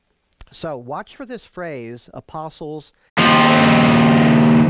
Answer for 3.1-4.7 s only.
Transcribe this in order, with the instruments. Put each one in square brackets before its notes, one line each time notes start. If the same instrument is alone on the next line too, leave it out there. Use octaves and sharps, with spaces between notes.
[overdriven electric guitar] D#2 F3